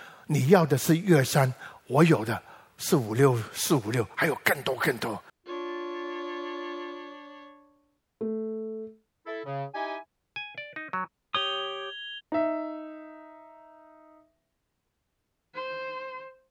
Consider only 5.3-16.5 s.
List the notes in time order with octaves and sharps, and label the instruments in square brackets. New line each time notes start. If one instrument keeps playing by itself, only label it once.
[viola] D4 C#5 [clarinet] F4
[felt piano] A3
[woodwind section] E4 A4
C#3
D#4 E4 G4 G#5
[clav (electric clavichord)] G#5
D5
D#4
F#3
[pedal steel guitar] G4 C#5 D#6 [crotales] G#6 F7 G7
[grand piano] D#4 E5
[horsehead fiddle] C5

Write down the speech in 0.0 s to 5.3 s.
你要的是一二三，我有的是五六四五六，还有更多更多。